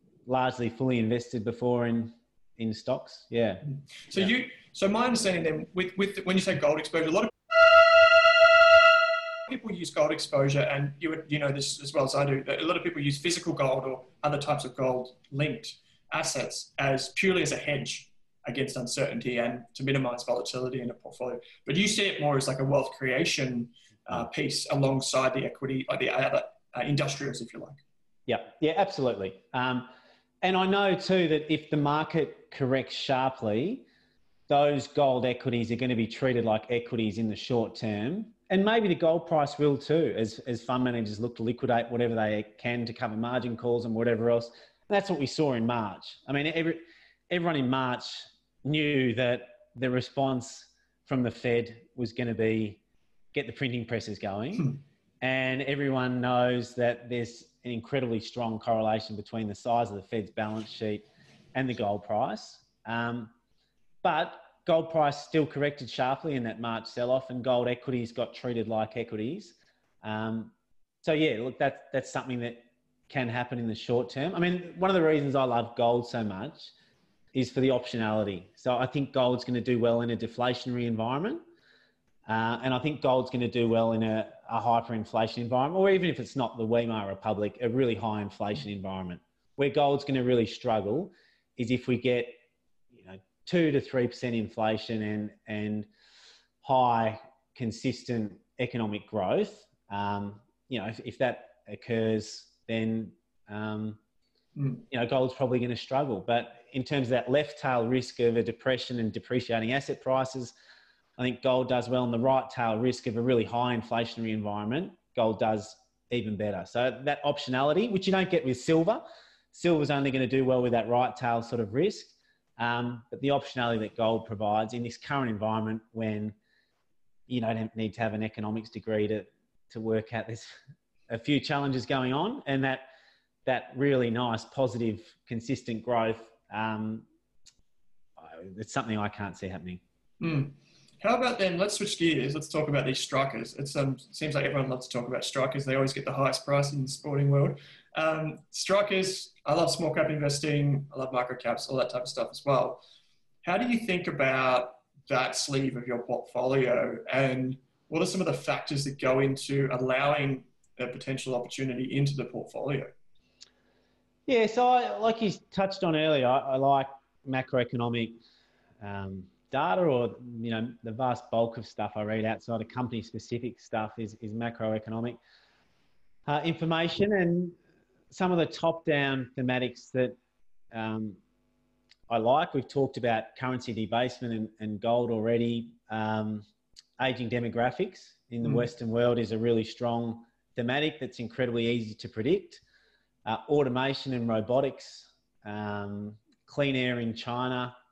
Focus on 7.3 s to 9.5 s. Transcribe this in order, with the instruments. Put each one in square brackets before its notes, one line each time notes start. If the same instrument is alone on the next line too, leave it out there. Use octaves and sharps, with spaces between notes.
[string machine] E5 F6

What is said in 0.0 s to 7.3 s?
largely fully invested before in in stocks. Yeah. So yeah. you, so my understanding then, with with when you say gold exposure, a lot of